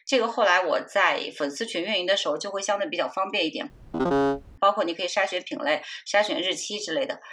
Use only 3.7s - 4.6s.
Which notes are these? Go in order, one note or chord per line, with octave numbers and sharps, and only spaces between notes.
E2
C3
F3
C#3